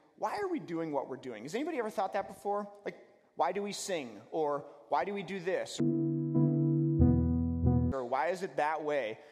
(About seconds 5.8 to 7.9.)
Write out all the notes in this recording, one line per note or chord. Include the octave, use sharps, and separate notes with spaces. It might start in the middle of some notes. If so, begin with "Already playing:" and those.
Already playing: D3 B3 E4
D3 B3 E4
E2 B2 B3
E2 B2 B3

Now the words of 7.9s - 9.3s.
Or why is it that way?